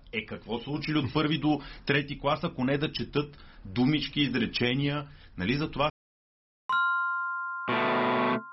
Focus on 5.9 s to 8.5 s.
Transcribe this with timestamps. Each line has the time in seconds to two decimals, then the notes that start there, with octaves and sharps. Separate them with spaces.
6.69 C6 F6
7.69 B2 A3